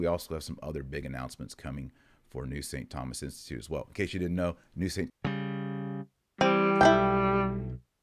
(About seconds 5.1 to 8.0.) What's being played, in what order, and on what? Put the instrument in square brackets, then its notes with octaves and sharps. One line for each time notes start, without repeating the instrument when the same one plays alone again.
[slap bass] C#3 G3
[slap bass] E3 [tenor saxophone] G3 [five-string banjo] C4
[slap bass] B1 [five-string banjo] E4 A4 G5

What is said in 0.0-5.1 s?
We also have some other big announcements coming for New St. Thomas Institute as well. In case you didn't know, New St.